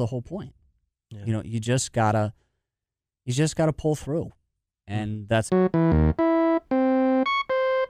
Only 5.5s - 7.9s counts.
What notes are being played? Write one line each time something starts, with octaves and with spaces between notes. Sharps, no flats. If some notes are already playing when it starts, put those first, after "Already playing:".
F#3
E3
D#2
E4
C4
C#6
C5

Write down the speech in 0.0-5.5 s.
the whole point? Yeah. You know, you just gotta, you just gotta pull through, and that's